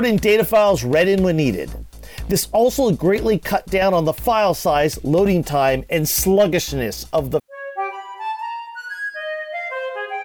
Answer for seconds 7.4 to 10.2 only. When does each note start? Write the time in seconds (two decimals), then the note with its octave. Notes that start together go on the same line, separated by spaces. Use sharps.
7.50 C#5
7.76 G4
7.91 B5
8.18 A5
8.38 A#5
8.74 F#6
8.90 G#6
9.15 D#5
9.52 F5
9.71 C5
9.94 G#4
10.08 G5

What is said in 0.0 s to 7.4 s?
in data files read in when needed. This also greatly cut down on the file size, loading time, and sluggishness of the